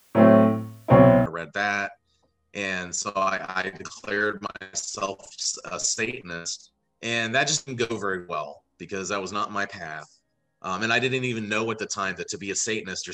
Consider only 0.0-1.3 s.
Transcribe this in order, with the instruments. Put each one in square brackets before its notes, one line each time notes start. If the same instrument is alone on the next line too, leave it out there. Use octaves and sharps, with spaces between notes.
[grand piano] A2 F#3 A3 C4
C2 B2 F#3 C4 E4